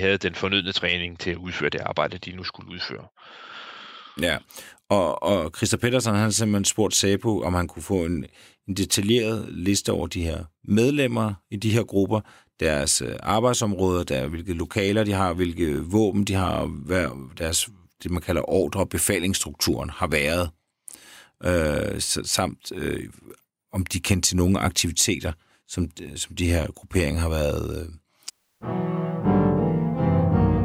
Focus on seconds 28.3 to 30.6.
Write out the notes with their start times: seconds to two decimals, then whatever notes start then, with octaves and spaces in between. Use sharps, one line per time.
28.63 B2 E3 F#3
29.22 A#1 G#2 D3 D#3 F#3 G3
29.53 E3 A#3
29.94 F#1 G#2 C3 E3 C4
30.28 F1 B1 G2 D#3 F#3 A#3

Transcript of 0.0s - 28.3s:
havde den fornødne træning til at udføre det arbejde, de nu skulle udføre. Ja, og, og Christa Pedersen han har simpelthen spurgt Sabu, om han kunne få en, en detaljeret liste over de her medlemmer i de her grupper, deres øh, arbejdsområder, der, hvilke lokaler de har, hvilke våben de har, hvad deres, det man kalder ordre- og befalingsstrukturen har været, øh, samt øh, om de kendte til nogle aktiviteter, som, øh, som de her grupperinger har været øh,